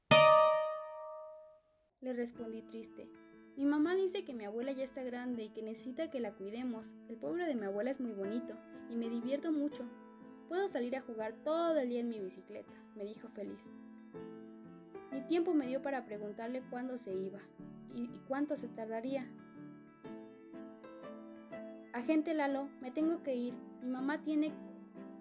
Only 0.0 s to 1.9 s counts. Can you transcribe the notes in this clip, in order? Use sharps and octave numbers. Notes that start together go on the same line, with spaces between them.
D5 D#5 A#5